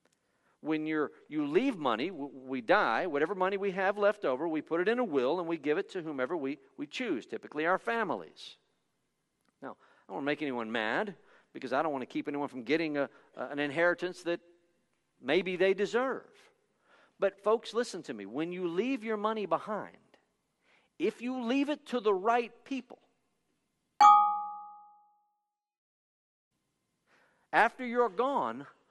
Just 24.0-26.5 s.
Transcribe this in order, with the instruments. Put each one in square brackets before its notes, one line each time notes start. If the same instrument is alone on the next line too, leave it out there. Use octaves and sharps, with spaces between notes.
[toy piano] G#5 D6 D#6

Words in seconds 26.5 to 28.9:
after you're gone,